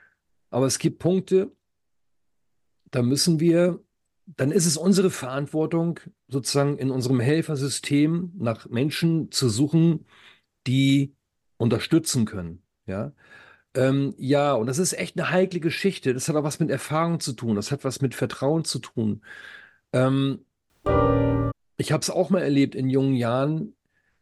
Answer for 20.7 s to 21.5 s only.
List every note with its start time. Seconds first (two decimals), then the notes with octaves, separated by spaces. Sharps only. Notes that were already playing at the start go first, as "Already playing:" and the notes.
20.86 D#1 A#1 C#4 D4 G4 A#4 B4 D5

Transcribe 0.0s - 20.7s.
aber es gibt Punkte, da müssen wir, dann ist es unsere Verantwortung, sozusagen in unserem Helfersystem nach Menschen zu suchen, die unterstützen können. Ja, ähm, ja, und das ist echt eine heikle Geschichte. Das hat auch was mit Erfahrung zu tun. Das hat was mit Vertrauen zu tun. Ähm,